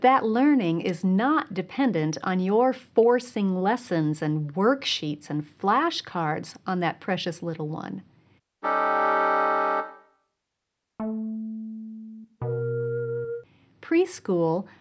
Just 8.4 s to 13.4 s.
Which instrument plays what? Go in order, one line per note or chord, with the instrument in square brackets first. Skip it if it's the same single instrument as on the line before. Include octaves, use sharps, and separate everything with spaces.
[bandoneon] G3 C#4 D#4 G4 A4
[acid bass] A3
[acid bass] B2 [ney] A#4